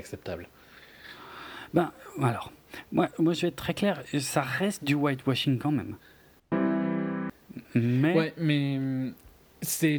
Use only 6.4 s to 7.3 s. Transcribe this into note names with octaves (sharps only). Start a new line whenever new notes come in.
E3 G3 C4 E4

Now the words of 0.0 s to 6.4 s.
acceptable. Ben, alors, moi, moi, je vais être très clair, ça reste du whitewashing quand même.